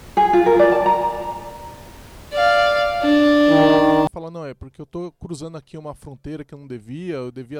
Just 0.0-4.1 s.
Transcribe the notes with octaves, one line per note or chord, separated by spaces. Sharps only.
G#4
F4
A#4
D5
A5
A#5
D5 F5
D4
D#3